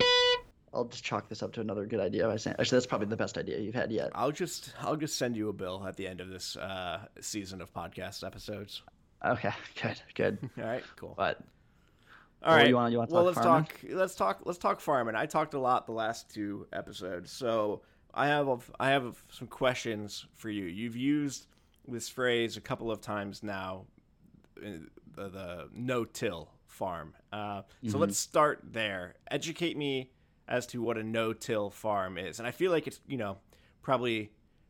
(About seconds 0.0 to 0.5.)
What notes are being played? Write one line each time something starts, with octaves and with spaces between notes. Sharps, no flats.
B4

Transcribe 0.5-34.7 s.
I'll just chalk this up to another good idea I saying actually that's probably the best idea you've had yet. I'll just I'll just send you a bill at the end of this uh, season of podcast episodes. Okay, good, good. All right, cool. But all right, you want, you want well, let's farming? talk. Let's talk. Let's talk farming. I talked a lot the last two episodes, so I have a, I have some questions for you. You've used this phrase a couple of times now the, the no-till farm. Uh, so let's start there. Educate me as to what a no-till farm is, and I feel like it's you know probably